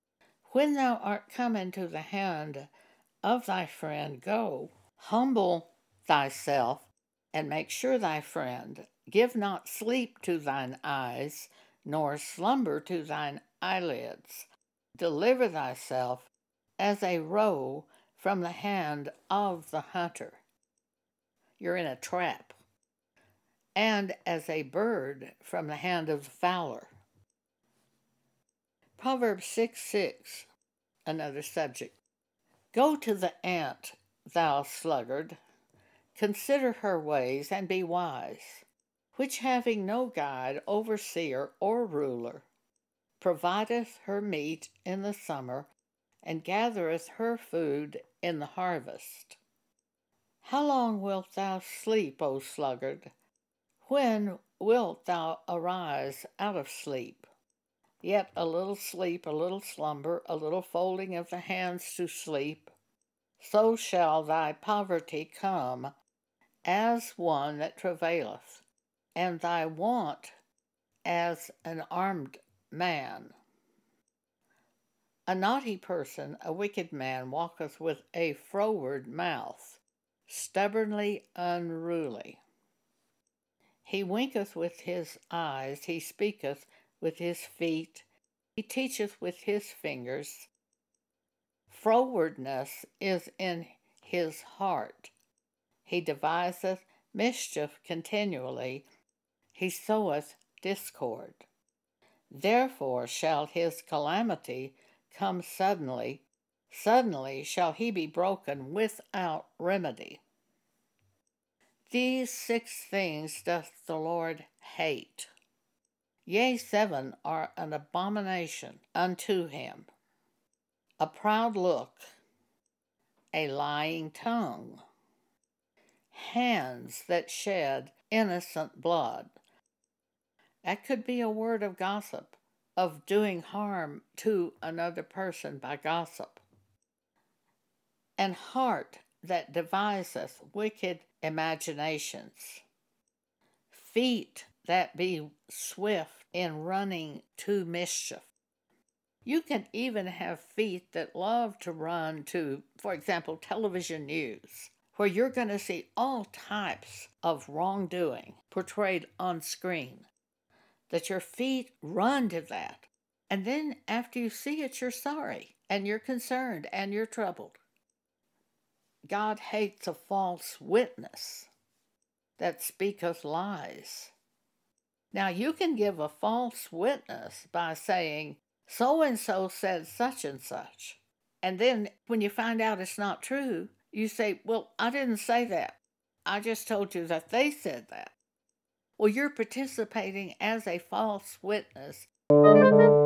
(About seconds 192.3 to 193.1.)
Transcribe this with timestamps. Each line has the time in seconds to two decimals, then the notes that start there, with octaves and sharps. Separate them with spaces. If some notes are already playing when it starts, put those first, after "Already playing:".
Already playing: D3
192.45 G#3 D#5
192.54 D5
192.61 C5
192.71 D3
192.79 A#4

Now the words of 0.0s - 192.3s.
When thou art come into the hand of thy friend, go, humble thyself, and make sure thy friend. Give not sleep to thine eyes, nor slumber to thine eyelids. Deliver thyself as a roe from the hand of the hunter you're in a trap. And as a bird from the hand of the fowler. Proverbs 6 6, another subject. Go to the ant, thou sluggard, consider her ways and be wise, which having no guide, overseer, or ruler, provideth her meat in the summer, and gathereth her food in the harvest. How long wilt thou sleep, O sluggard? When wilt thou arise out of sleep? Yet a little sleep, a little slumber, a little folding of the hands to sleep, so shall thy poverty come as one that travaileth, and thy want as an armed man. A naughty person, a wicked man, walketh with a froward mouth stubbornly unruly. He winketh with his eyes, he speaketh with his feet, he teacheth with his fingers. Frowardness is in his heart. He deviseth mischief continually, he soweth discord. Therefore shall his calamity come suddenly, Suddenly shall he be broken without remedy. These six things doth the Lord hate. Yea, seven are an abomination unto him a proud look, a lying tongue, hands that shed innocent blood. That could be a word of gossip, of doing harm to another person by gossip and heart that deviseth wicked imaginations, feet that be swift in running to mischief. You can even have feet that love to run to, for example, television news, where you're going to see all types of wrongdoing portrayed on screen. That your feet run to that. And then after you see it, you're sorry and you're concerned and you're troubled. God hates a false witness that speaketh lies. Now, you can give a false witness by saying, so and so said such and such. And then when you find out it's not true, you say, well, I didn't say that. I just told you that they said that. Well, you're participating as a false witness